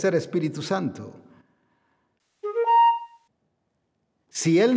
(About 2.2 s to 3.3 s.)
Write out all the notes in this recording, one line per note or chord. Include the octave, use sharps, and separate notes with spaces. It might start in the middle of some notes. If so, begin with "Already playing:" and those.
G#4
A#4
A#5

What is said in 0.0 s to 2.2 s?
ser Espíritu Santo.